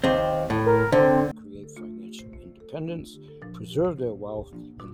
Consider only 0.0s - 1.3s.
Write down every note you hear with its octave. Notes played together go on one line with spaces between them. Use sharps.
D#2 C4
A2
A#4
D3 C4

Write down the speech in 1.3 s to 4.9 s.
create financial independence, preserve their wealth, and